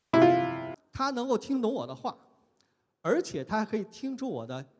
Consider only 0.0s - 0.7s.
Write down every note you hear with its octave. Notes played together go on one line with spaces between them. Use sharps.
C3 E4
F4